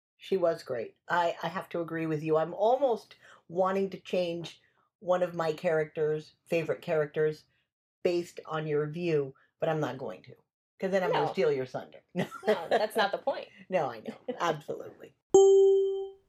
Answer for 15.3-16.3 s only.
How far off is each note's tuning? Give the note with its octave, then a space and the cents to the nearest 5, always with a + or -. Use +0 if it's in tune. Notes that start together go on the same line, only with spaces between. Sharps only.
G4 -10